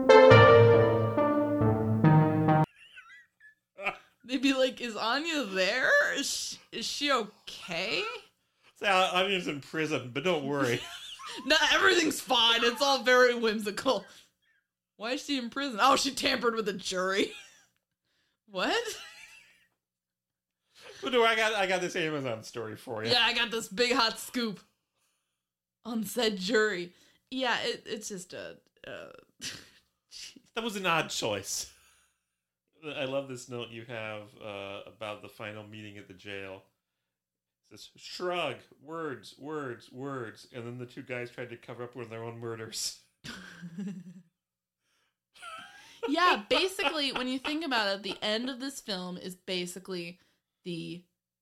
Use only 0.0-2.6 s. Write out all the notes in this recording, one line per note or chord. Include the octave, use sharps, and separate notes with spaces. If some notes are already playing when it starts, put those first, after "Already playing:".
Already playing: C4
A4 C5
A2 A#4 D5
A2
D4
A2
D#3
D#3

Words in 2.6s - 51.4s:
they'd be like, is Áine there? Is she, is she okay? So Áine's in prison, but don't worry. No, everything's fine. It's all very whimsical. Why is she in prison? Oh, she tampered with a jury. what? but no, I got I got this Amazon story for you. Yeah, I got this big hot scoop on said jury. Yeah, it, it's just a. Uh, That was an odd choice. I love this note you have uh, about the final meeting at the jail. Says shrug, words, words, words, and then the two guys tried to cover up one of their own murders. yeah, basically, when you think about it, the end of this film is basically the